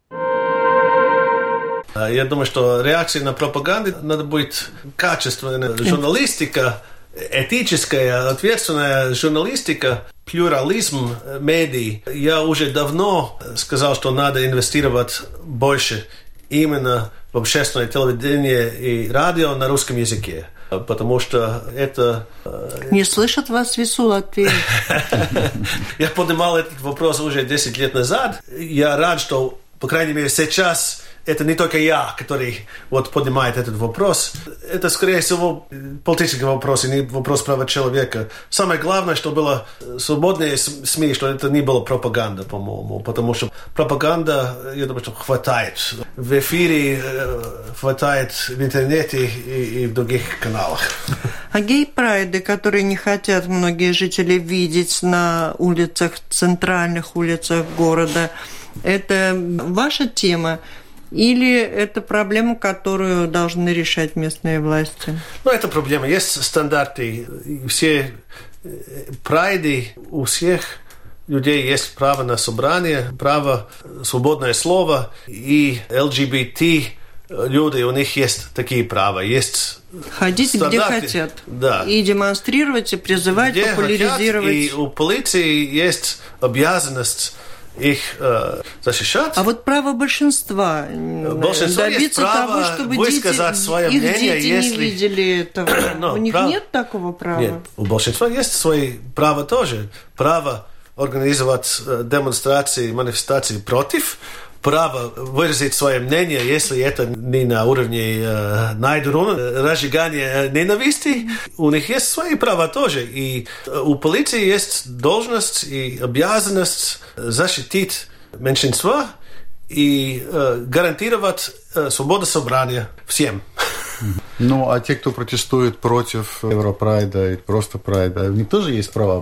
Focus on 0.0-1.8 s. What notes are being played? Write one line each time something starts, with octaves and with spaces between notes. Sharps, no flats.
A#4 C5